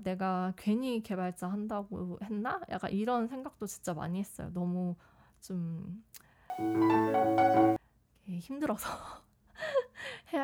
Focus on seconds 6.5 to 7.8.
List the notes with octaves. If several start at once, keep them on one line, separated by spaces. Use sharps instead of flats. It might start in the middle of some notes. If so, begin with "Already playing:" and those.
Already playing: F#5
A2
A2
B5
A3 A5
C#4
F#5
A2
C#4 F#5
A2 F#5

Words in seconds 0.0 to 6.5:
내가 괜히 개발자 한다고 했나? 약간 이런 생각도 진짜 많이 했어요. 너무 좀